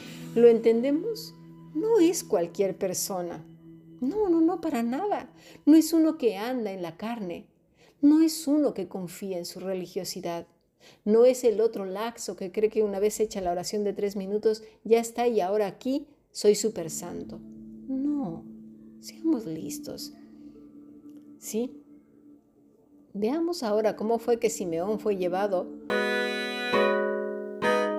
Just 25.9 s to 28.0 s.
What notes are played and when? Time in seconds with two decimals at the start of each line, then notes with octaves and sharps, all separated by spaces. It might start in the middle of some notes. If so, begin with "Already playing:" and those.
Already playing: G#3 B3 C#4 F#4 B4
26.73 G#3 C#4 F#4 B4
27.62 G#3 B3 D#4 G#4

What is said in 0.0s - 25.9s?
¿Lo entendemos? No es cualquier persona. No, no, no, para nada. No es uno que anda en la carne. No es uno que confía en su religiosidad. No es el otro laxo que cree que una vez hecha la oración de tres minutos ya está y ahora aquí soy súper santo. No, seamos listos. ¿Sí? Veamos ahora cómo fue que Simeón fue llevado